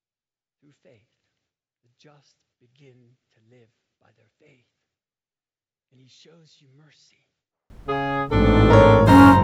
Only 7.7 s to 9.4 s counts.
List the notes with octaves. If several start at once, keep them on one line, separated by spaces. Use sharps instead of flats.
C#3 G#4
A1 G#2 C4 D4 A4
A#4 C#5
F#1 C#4 C5 A#5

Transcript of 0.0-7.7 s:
through faith, the just begin to live by their faith. And he shows you mercy.